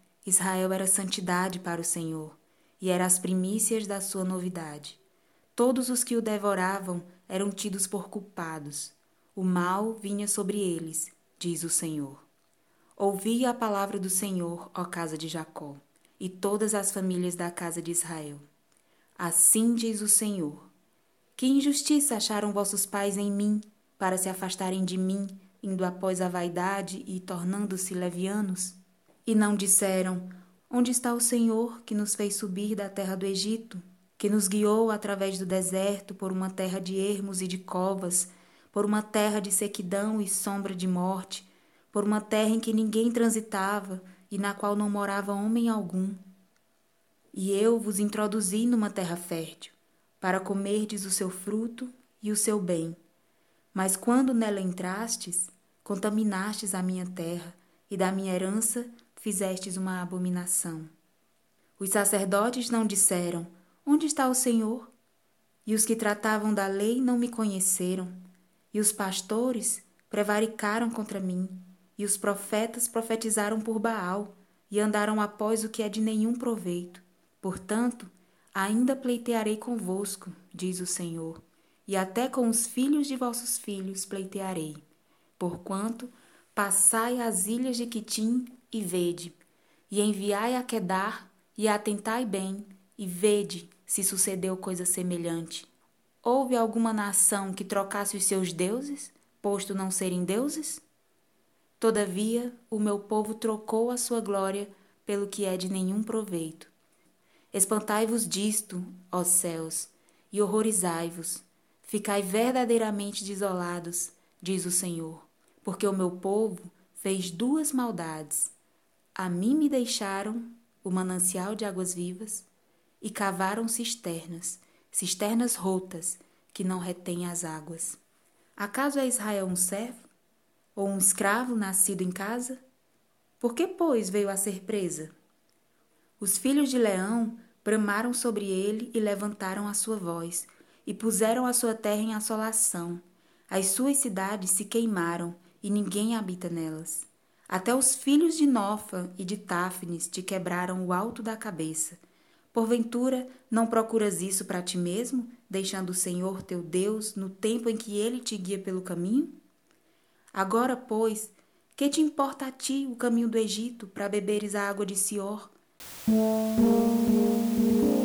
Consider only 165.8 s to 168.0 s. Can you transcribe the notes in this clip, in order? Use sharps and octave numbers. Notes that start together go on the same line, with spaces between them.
A3
G#3 A#3
G#3 A#3
G#3 A#3
G#3 A#3
C4 D4